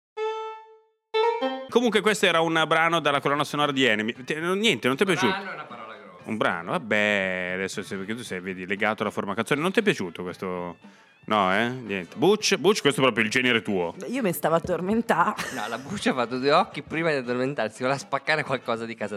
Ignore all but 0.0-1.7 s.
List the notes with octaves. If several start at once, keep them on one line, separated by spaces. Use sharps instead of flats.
A4
A4
A#4
C4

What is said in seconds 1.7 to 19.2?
Comunque, questo era un brano dalla colonna sonora di Enemy. Niente, non ti è piaciuto? Brano è una parola. Un brano, vabbè, adesso perché tu sei, vedi, legato alla forma canzone. Non ti è piaciuto questo? No, eh? Niente. Butch, Butch, questo è proprio il genere tuo. Io mi stavo a tormentare. No, la buccia ha fatto due occhi prima di addormentarsi, voleva spaccare qualcosa di casa